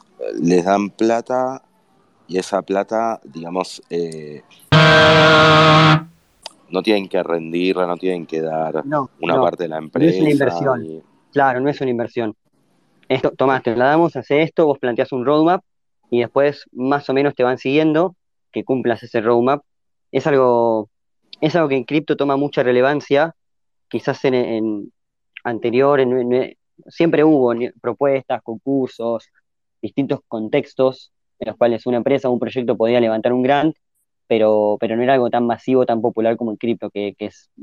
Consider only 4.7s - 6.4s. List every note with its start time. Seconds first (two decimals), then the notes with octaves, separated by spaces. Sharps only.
4.73 D#3 E4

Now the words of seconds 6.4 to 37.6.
no tienen que rendirla, no tienen que dar una parte de la empresa. No es una inversión. Claro, no es una inversión esto, Tomás, te la damos, hace esto, vos planteas un roadmap y después más o menos te van siguiendo que cumplas ese roadmap. Es algo, es algo que en cripto toma mucha relevancia, quizás en, anterior, siempre hubo propuestas, concursos, distintos contextos en los cuales una empresa o un proyecto podía levantar un grant, pero, pero no era algo tan masivo, tan popular como en cripto, que, que es